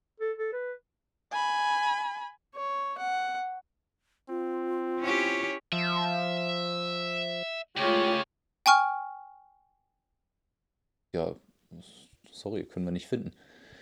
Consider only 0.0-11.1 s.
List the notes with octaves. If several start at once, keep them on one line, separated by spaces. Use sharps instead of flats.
A4
A4
B4
G#5 B5
C#5
F#5
C4 F4
C#4 E4 G4 C#5
F3 E5
C#3 G#3 A3 F4 G4 C#5
G5 G#5 C#6 F6